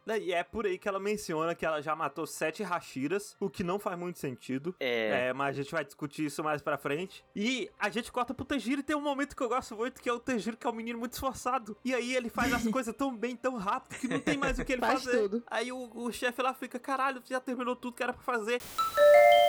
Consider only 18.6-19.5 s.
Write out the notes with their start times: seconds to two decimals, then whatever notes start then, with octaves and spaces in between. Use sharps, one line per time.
18.78 E6
18.97 D5
19.14 F5
19.32 G7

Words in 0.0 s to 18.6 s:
Né, E é por aí que ela menciona que ela já matou sete Hashiras, o que não faz muito sentido. É. É, mas a gente vai discutir isso mais pra frente. E a gente corta pro Tanjiro e tem um momento que eu gosto muito, que é o Tanjiro, que é um menino muito esforçado. E aí ele faz as coisas tão bem, tão rápido, que não tem mais o que ele Faz fazer. tudo. Aí o, o chefe lá fica, caralho, já terminou tudo que era pra fazer.